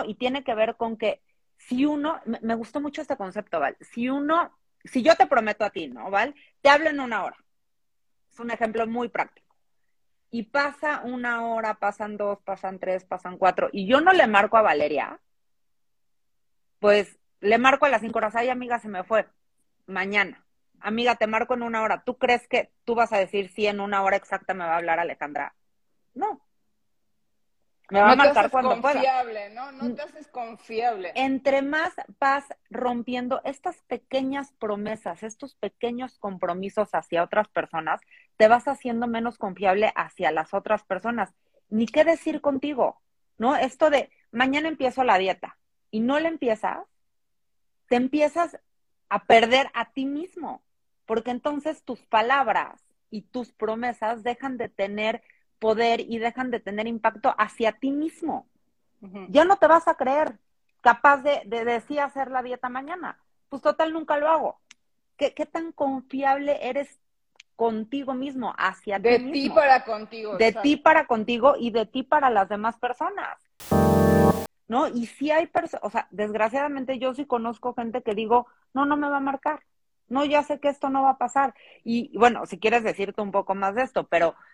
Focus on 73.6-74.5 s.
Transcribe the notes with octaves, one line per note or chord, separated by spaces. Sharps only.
F2 D#3 G3 A3